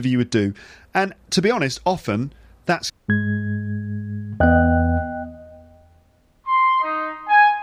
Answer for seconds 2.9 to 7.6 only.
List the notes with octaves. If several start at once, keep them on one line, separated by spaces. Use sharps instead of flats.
G#2 G#3 G#6
E2 B3 D#5 G5 F#6
C6
D#4
G#5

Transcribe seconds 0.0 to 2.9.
you would do. And to be honest, often that's